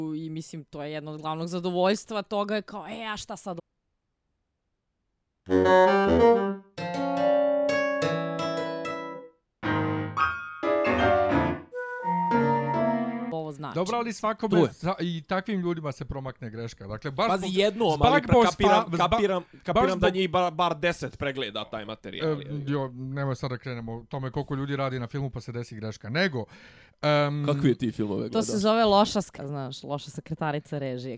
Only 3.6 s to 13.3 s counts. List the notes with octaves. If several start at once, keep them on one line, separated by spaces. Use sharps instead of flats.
F#2
F#3
G3
E2
A#3
G3
F3
C#4
G3
C#5
E3
E4
B4
E5
F#1 G#2 D#3 G6
C#6 D#6 F6 G6 D#7
D4 E4 G#4
E2 G2 F#4 C#5 C7 E7
G2 D4 F#4 F5 G6 G7
A#1 F2 D3 E3 F3
B4
F3 A#5
C#3 A#3 D4
A#3 B3 E4